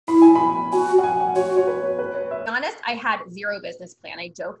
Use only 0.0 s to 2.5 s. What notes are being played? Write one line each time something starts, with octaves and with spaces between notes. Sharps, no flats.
E4 B5
G#5
B5
F#4 G#5
F#5
G#5
F#5
F#4 C#5
C#5
B4
C#5
B4
C#5
E5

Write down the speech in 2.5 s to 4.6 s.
honest, I had zero business plan. I joke